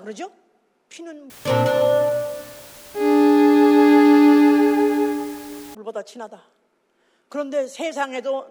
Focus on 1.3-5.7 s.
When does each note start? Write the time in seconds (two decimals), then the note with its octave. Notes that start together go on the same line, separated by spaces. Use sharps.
1.45 A#2 C4 D4
1.66 D4
2.97 D4 G#4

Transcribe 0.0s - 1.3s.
그러죠? 피는